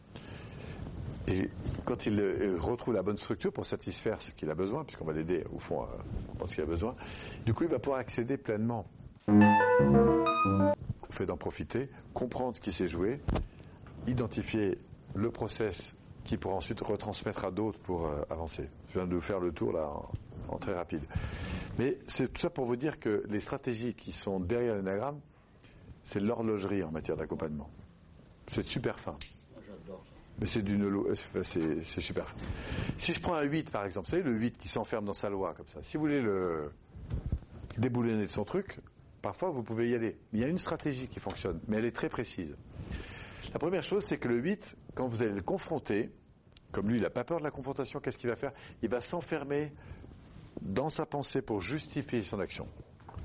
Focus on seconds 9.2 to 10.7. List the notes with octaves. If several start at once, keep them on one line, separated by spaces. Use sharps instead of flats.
G#2
A5
B4
C#2
A#3
E4
D#6
G2
D4